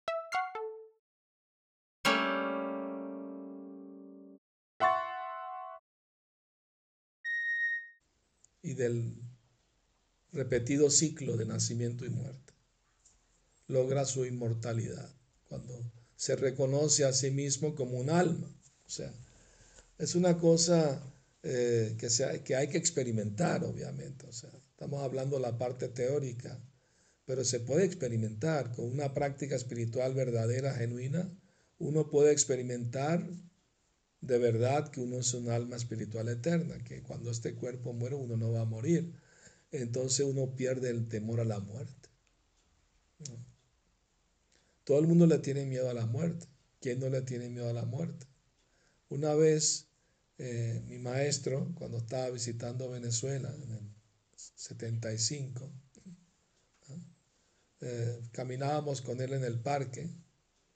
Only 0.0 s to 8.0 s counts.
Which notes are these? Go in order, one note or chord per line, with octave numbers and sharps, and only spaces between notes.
E5 E6
F#5 C#6 F6 C7
A4
G3 A3 A#3 C#4 G4
E5 F#5 C6 C#6 A6
A#6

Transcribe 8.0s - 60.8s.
y del repetido ciclo de nacimiento y muerte. Logra su inmortalidad cuando se reconoce a sí mismo como un alma. O sea, es una cosa eh, que, que hay que experimentar, obviamente. O sea, estamos hablando de la parte teórica, pero se puede experimentar con una práctica espiritual verdadera, genuina. Uno puede experimentar de verdad que uno es un alma espiritual eterna, que cuando este cuerpo muere uno no va a morir. Entonces uno pierde el temor a la muerte. Todo el mundo le tiene miedo a la muerte. ¿Quién no le tiene miedo a la muerte? Una vez eh, mi maestro, cuando estaba visitando Venezuela en el 75, eh, caminábamos con él en el parque